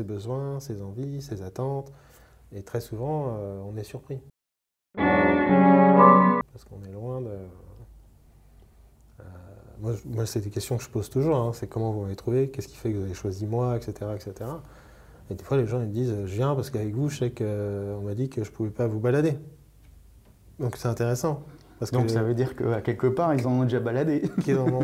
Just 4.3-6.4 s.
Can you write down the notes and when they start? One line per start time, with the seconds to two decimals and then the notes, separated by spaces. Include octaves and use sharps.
4.98 E2 G#2 F#3 D4 F#4
5.49 C#3 F#3 G3 C#4
5.97 B3 B5 C6 D6